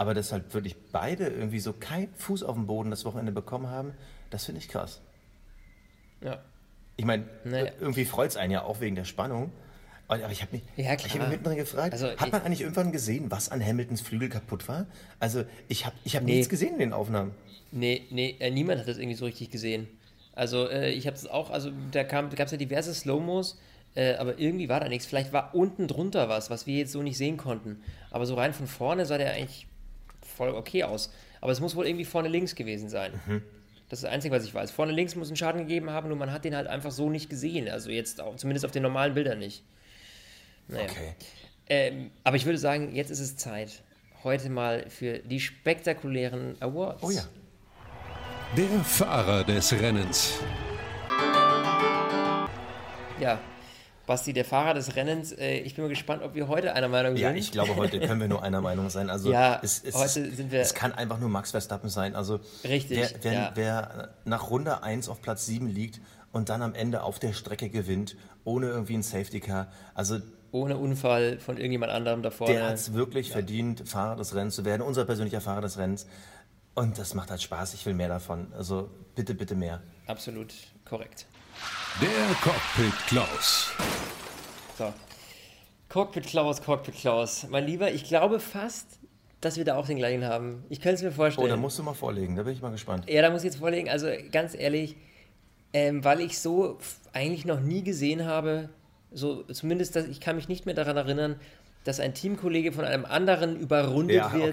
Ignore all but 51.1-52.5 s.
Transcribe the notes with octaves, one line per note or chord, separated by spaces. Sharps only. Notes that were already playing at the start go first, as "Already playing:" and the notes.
Already playing: C4 E4 G4 E5
A3 D4
D3 D5
A3 D4
E3 G4
G3 D4 A4
E3
G3 D4
E3